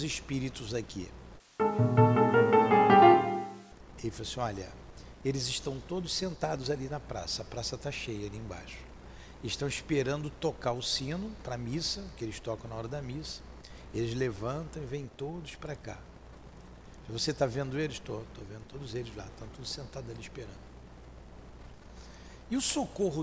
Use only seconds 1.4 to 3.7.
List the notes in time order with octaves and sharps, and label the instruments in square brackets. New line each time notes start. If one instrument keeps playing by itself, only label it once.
[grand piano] G#3 A4
B2
B2 A4
G#3 A4
A2 A#4
A2 A4
G3 G#4
G3 G4
F4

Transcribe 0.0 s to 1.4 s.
espíritos aqui?